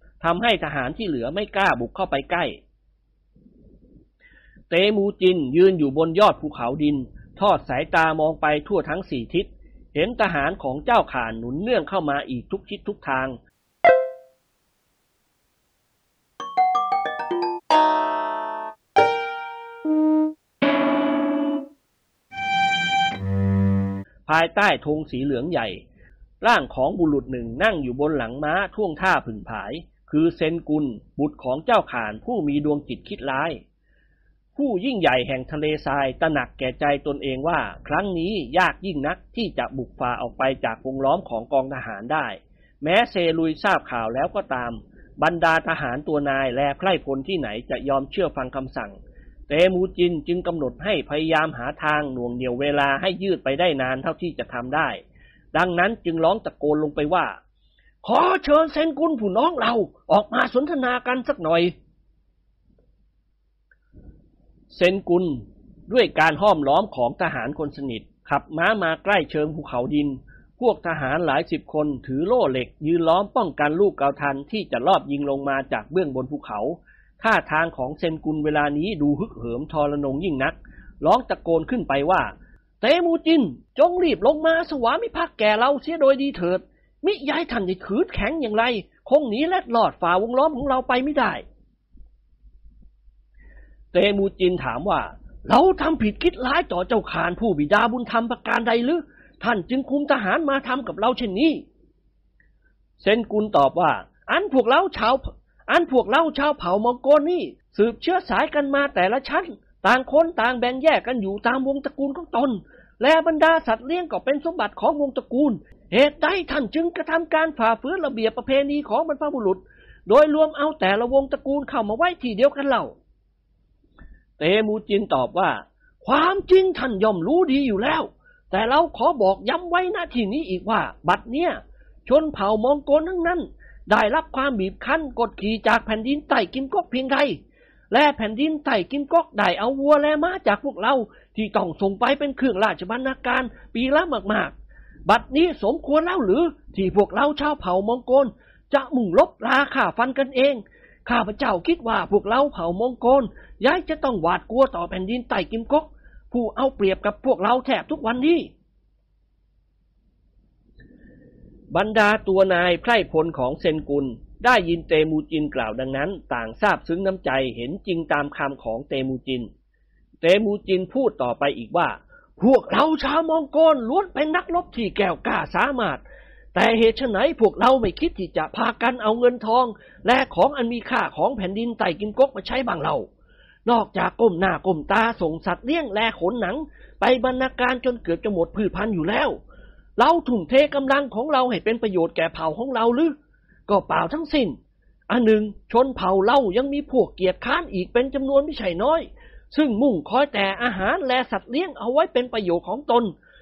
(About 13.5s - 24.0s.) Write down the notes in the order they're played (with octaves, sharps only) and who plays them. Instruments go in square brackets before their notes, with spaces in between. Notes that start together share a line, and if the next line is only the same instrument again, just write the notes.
[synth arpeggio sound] C5 E5 F5
[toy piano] C#6
F#5
D6
G5
D#5
A#5
F4
A5
[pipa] F#3 A3 D#4 A#5
[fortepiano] A#4 G5
[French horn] D#4
[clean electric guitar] C#4 D4 E4 C#5 D5
[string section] G5
G2